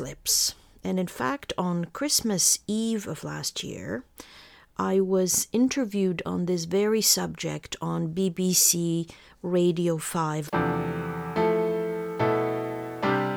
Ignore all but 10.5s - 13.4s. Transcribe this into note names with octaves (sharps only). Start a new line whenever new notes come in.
E2 C3 F3 A3 D4
F3 A3 E4 A4
B2 A3 E4 A4
C3 G3 D4 G4